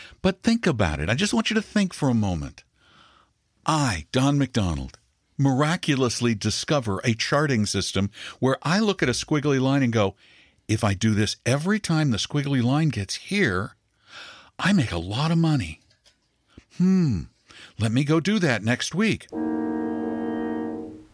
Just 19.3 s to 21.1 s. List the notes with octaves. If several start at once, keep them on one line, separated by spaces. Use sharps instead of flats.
F#2 A2 A#3 D#4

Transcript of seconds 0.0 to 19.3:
but think about it. I just want you to think for a moment. I, Don McDonald, miraculously discover a charting system where I look at a squiggly line and go, if I do this every time the squiggly line gets here, I make a lot of money. Hmm. Let me go do that next week.